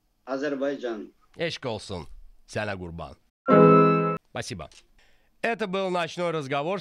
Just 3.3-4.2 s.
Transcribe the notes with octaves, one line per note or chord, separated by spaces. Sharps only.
E3 G#3 C4 E6